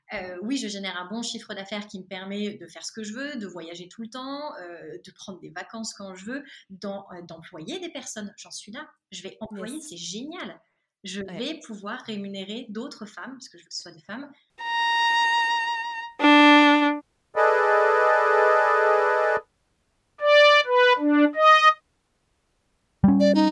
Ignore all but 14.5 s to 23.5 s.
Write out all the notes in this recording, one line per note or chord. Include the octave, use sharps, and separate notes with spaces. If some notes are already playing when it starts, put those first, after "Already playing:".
A#5
D4
G#4 A4 B4 D5 D#5
D5
B4
D4
D#5
G3 C#4
D5
D#4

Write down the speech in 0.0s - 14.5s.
Euh, oui, je génère un bon chiffre d'affaires qui me permet de faire ce que je veux, de voyager tout le temps, euh, de prendre des vacances quand je veux, euh, d'employer des personnes. J'en suis là. Je vais employer, c'est génial. Je vais pouvoir rémunérer d'autres femmes, parce que je veux que ce soit des femmes,